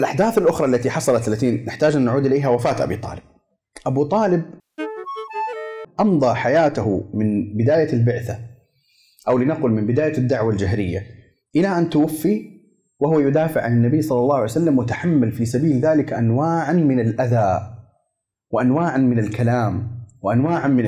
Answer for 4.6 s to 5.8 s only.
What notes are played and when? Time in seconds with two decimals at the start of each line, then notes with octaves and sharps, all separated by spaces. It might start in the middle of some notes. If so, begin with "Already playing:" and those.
4.79 D#4 A4
4.97 F#4
5.04 C#6
5.17 A4
5.28 A5
5.34 G#4
5.48 B4
5.53 A4 D#5